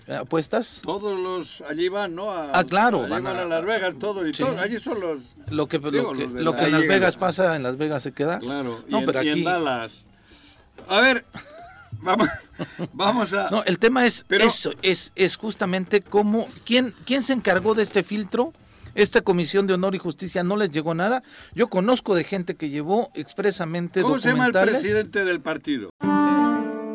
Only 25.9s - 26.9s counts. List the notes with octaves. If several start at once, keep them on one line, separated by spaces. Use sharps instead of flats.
G3 D4
C#4
A#3
A3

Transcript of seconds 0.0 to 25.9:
¿Apuestas? Todos los allí van, ¿no? A- Ah, claro, Allí van a- a, Las Vegas, todo y Sí. todo. Allí son los. Lo que, Digo, lo que, lo que en Las Vegas pasa, en Las Vegas se queda. Claro. No, y, en, pero y en Dallas. A ver, vamos, vamos a. No, el tema es Pero- eso, es, es justamente cómo, ¿quién, ¿quién se encargó de este filtro? Esta comisión de honor y justicia no les llegó nada. Yo conozco de gente que llevó expresamente ¿Cómo se llama el presidente del partido?